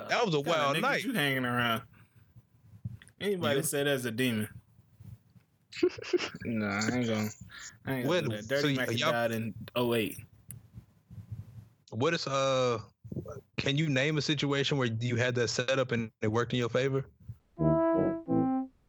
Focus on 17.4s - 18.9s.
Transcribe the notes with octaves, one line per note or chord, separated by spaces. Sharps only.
D#2 D#3 E4
G1 F#2 D#3
A1 A2 E3 C4